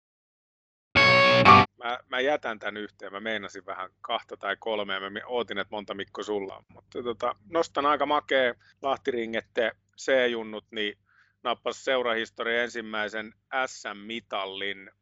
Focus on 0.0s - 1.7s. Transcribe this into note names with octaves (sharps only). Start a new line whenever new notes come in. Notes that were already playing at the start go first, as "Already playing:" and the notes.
B1 C#5
G2 B2 C#6 D6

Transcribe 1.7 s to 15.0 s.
Mä, mä jätän tämän yhteen. Mä meinasin vähän kahta tai kolmea. Mä ootin, että monta Mikko sulla on. Mutta tota, nostan aika makea Lahtiringette C-junnut, niin nappasi seurahistoria ensimmäisen SM-mitallin.